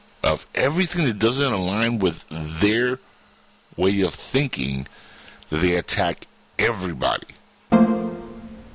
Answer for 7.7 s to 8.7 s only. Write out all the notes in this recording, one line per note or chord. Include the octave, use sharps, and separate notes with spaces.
F3 A3 A#3 C5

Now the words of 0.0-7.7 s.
of everything that doesn't align with their way of thinking that they attack everybody